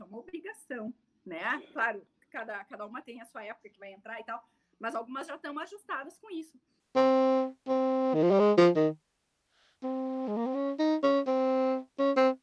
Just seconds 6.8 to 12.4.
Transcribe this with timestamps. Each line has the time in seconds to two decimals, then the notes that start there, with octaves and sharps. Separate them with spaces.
6.96 C4
7.68 C4
8.14 D#3
8.23 F3
8.31 G3
8.39 G#3
8.57 F3
8.75 D#3
9.83 C4
10.28 G#3
10.37 A#3
10.46 C4
10.55 C#4
10.79 D#4
11.03 C#4
11.27 C4
11.99 C#4
12.17 C4